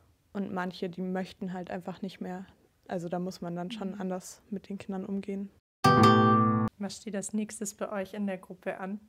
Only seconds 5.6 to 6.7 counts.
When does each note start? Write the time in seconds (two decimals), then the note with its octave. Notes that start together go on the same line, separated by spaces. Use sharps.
5.84 B2 G4
5.97 A2
6.03 G4